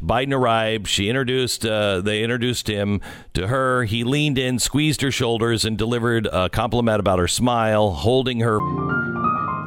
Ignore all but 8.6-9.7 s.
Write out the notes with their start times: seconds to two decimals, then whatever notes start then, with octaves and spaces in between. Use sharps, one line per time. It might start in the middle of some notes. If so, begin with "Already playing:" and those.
Already playing: F2 D3 C6
8.71 C3
8.78 D6
8.89 A#2 F6
9.06 F3
9.16 D6
9.24 G#2 D#6
9.36 D6
9.41 D#3
9.48 C6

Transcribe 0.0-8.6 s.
Biden arrived. She introduced, uh, they introduced him to her. He leaned in, squeezed her shoulders, and delivered a compliment about her smile, holding her